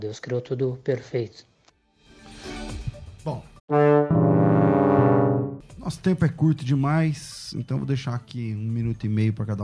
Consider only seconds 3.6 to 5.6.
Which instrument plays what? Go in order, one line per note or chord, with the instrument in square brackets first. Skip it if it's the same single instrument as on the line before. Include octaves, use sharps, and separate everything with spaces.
[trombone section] D3
[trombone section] G2 C#3 [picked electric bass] A#2 E3
[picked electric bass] B2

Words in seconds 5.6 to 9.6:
nosso tempo é curto demais, então vou deixar aqui um minuto e meio para cada